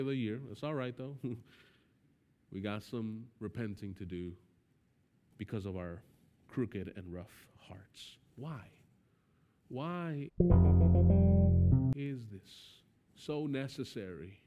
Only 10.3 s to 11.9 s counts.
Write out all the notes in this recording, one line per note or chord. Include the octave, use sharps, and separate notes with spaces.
F3
F1 F2 C3 E3
D3
E3
F3
G3
C3